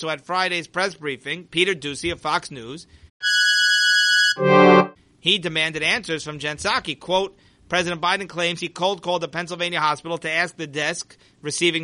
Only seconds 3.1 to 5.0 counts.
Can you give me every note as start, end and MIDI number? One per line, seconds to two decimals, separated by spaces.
3.23 4.31 90
3.23 4.31 92
4.39 4.80 50
4.39 4.80 54
4.39 4.80 67
4.39 4.80 72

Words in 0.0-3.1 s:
So at Friday's press briefing, Peter Doocy of Fox News,